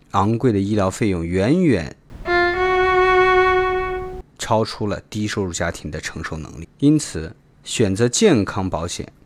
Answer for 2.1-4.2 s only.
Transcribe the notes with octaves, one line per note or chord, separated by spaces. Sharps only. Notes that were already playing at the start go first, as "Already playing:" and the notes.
F4
F#4